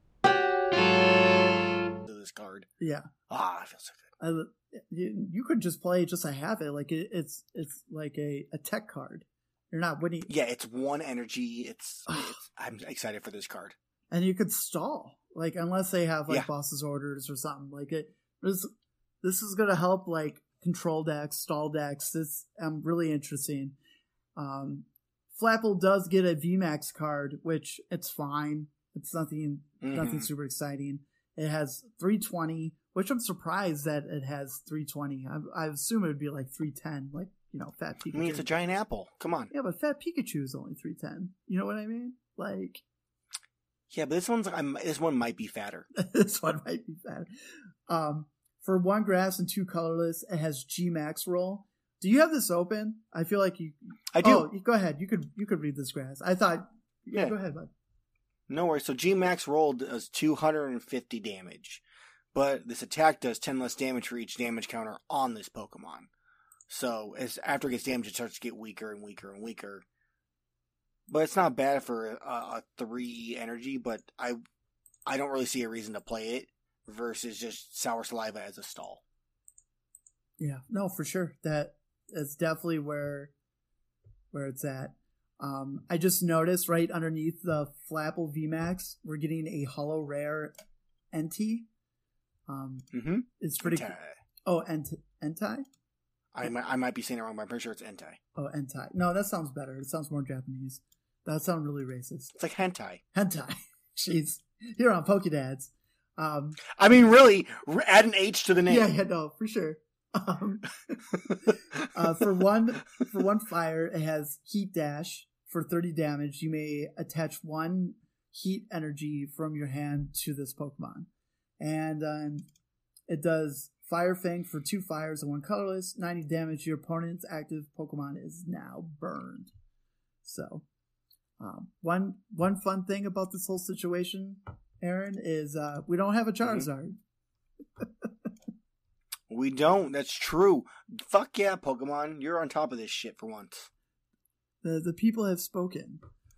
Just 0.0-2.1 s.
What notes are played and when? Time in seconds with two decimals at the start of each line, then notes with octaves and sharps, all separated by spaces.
0.24 F#4 G4 C#5 F#5
0.73 G#2 F#3 F4 A4